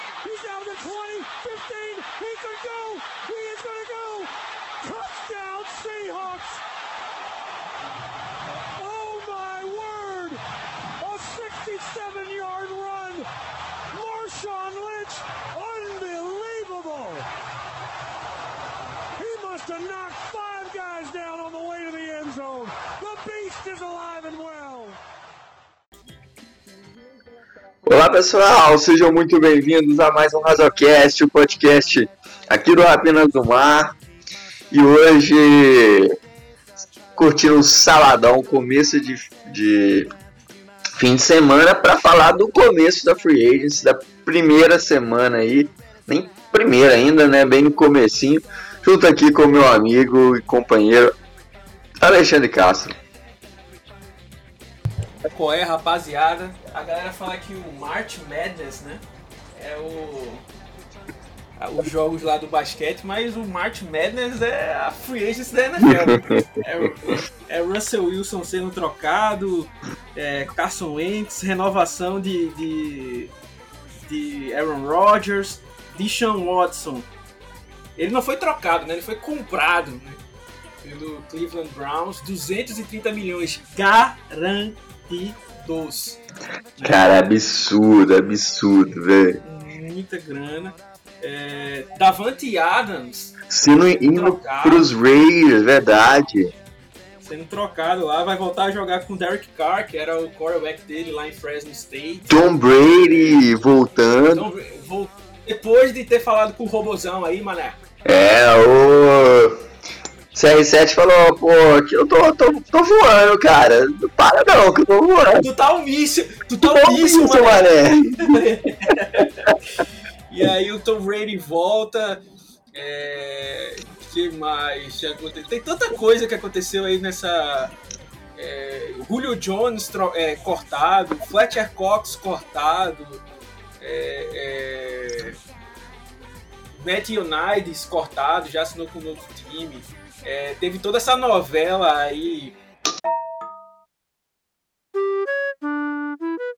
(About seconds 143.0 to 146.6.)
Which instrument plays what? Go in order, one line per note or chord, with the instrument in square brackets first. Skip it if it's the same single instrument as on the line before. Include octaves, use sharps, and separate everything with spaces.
[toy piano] E5 A#5
D#6
[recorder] G4
C#5
D4
E4
B4